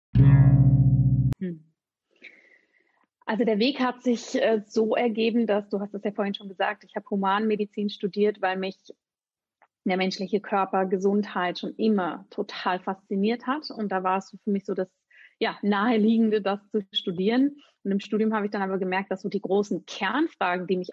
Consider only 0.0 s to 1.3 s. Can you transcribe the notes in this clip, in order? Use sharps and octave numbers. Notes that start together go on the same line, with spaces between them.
B1 C#3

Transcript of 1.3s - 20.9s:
Hm. Also der Weg hat sich äh, so ergeben, dass, du hast es ja vorhin schon gesagt, ich habe Humanmedizin studiert, weil mich der menschliche Körper, Gesundheit schon immer total fasziniert hat. Und da war es für mich so das ja, naheliegende, das zu studieren. Und im Studium habe ich dann aber gemerkt, dass so die großen Kernfragen, die mich